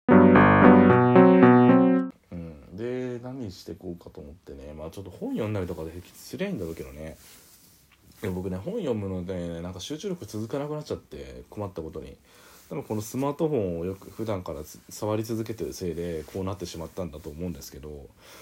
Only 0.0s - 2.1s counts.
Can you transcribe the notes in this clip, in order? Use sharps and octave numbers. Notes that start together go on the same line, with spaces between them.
G2 F#3 B3
G1
G2 F#3 B3
B2
F#3 C4
B2
F#3 C4